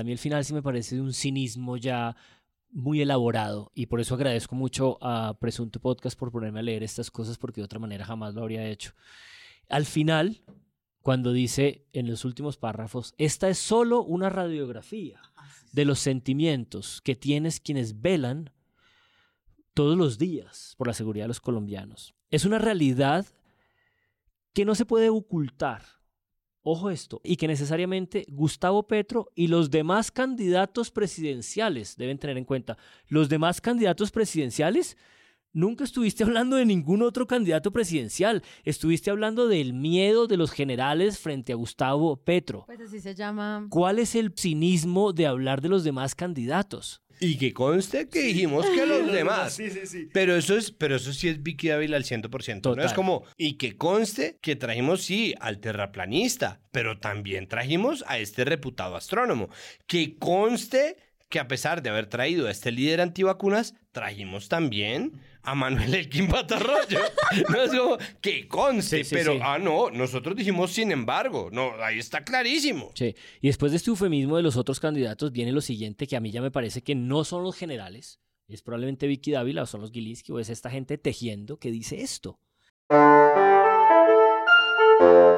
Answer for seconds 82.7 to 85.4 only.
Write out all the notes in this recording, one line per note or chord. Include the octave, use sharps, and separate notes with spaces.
D3
G3
A4
E4
A4
F6
A4
F2